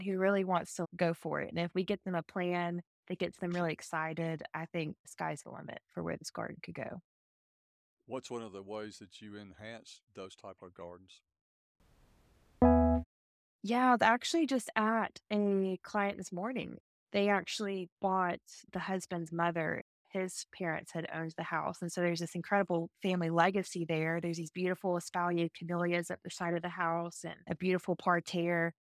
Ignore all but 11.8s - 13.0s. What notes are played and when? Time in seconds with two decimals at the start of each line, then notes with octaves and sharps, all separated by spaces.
12.62 D#2 B3 E5 G#5